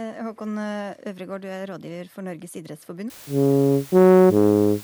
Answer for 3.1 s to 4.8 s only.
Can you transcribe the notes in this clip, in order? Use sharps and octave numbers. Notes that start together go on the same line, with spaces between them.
C#3
F#3
G#2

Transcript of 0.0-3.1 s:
Håkon Øvregård, du er rådgiver for Norges idrettsforbund.